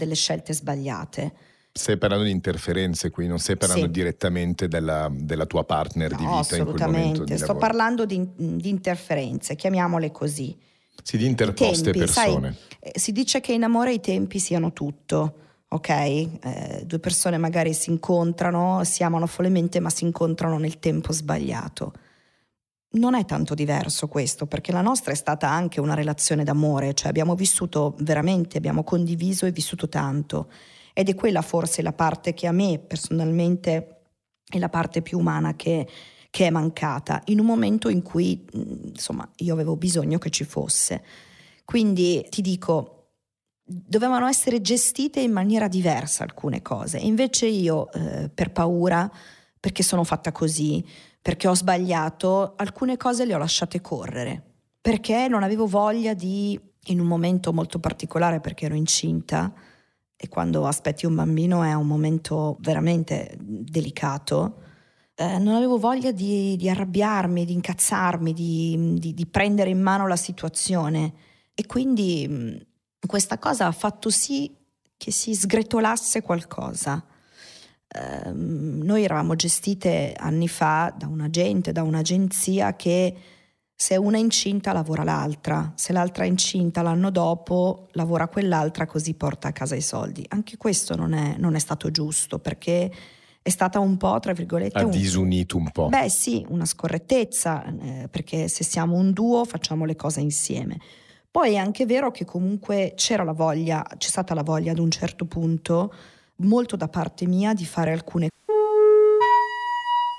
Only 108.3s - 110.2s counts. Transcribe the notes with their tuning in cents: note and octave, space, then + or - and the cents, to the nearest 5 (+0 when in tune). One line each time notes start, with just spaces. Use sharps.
G#4 +40
B5 -40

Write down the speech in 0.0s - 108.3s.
delle scelte sbagliate. Stai parlando di interferenze qui, non stai parlando sì. direttamente della, della, tua partner no, di vita in quel momento? Sto lavoro. parlando di, di interferenze, chiamiamole così. Sì, di interposte tempi, persone. Sai, eh, si dice che in amore i tempi siano tutto, ok? Eh, due persone magari si incontrano, si amano follemente, ma si incontrano nel tempo sbagliato. Non è tanto diverso questo, perché la nostra è stata anche una relazione d'amore, cioè abbiamo vissuto veramente, abbiamo condiviso e vissuto tanto. Ed è quella forse la parte che a me personalmente è la parte più umana che, che è mancata, in un momento in cui insomma io avevo bisogno che ci fosse. Quindi ti dico, dovevano essere gestite in maniera diversa alcune cose, invece io eh, per paura, perché sono fatta così, perché ho sbagliato, alcune cose le ho lasciate correre, perché non avevo voglia di, in un momento molto particolare perché ero incinta, e quando aspetti un bambino è un momento veramente delicato. Eh, non avevo voglia di, di, arrabbiarmi, di incazzarmi, di, di, di, prendere in mano la situazione e quindi mh, questa cosa ha fatto sì che si sgretolasse qualcosa. Eh, noi eravamo gestite anni fa da un agente, da un'agenzia che se una è incinta lavora l'altra, se l'altra è incinta l'anno dopo lavora quell'altra così porta a casa i soldi. Anche questo non è, non è stato giusto perché è stata un po', tra virgolette... Ha un, disunito un po'. Beh sì, una scorrettezza, eh, perché se siamo un duo facciamo le cose insieme. Poi è anche vero che comunque c'era la voglia, c'è stata la voglia ad un certo punto, molto da parte mia, di fare alcune